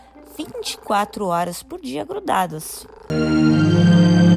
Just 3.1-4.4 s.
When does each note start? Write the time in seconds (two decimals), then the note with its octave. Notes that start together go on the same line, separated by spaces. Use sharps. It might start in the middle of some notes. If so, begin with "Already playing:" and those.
Already playing: D#2 D#3 F6
3.45 G#2 F3 G6
3.96 G6